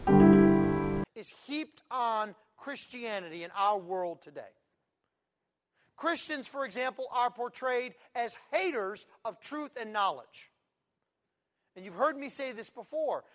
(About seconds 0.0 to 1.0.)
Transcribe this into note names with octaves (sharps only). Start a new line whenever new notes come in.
G2 D3 G3 G4
E4
E4